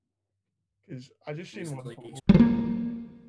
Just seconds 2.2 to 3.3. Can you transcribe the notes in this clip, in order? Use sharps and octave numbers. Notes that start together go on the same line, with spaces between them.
G3
F3
A#3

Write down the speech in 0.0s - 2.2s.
Because I just seen one Like,